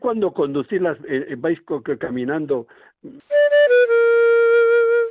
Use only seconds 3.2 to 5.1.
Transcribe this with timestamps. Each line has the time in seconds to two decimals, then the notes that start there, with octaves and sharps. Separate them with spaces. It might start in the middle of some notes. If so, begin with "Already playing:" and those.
3.32 D5
3.51 D5
3.69 B4
3.88 A#4